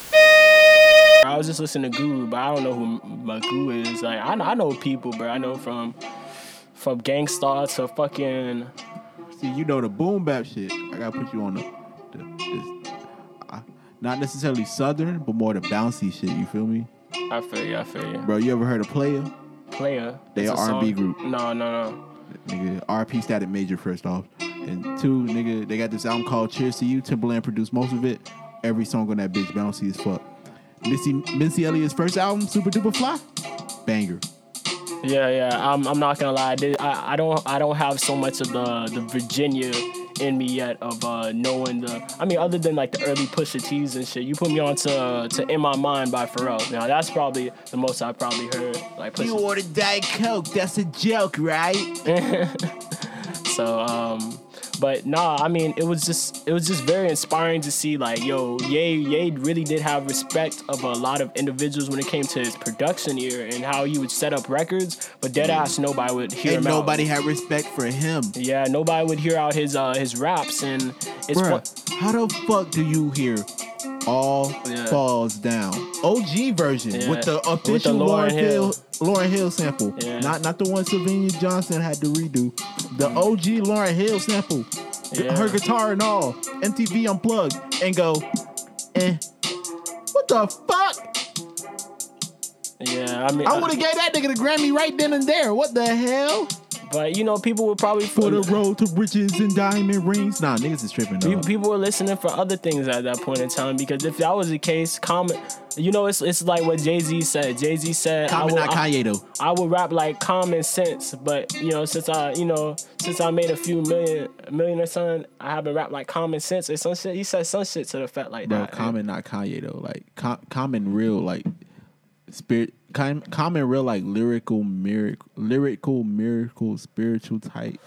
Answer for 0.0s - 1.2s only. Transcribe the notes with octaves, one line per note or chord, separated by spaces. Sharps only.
D#5